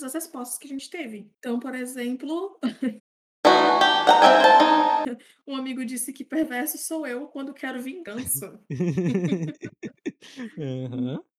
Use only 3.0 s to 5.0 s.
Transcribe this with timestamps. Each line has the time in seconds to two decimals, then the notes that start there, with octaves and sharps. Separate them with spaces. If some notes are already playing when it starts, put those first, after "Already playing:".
3.45 E3 A3 D#4 F#4
3.81 G4
4.07 F#5 G5 A#5
4.22 C4 A#4 E5 G5 G#5
4.40 C5 A5
4.60 D#4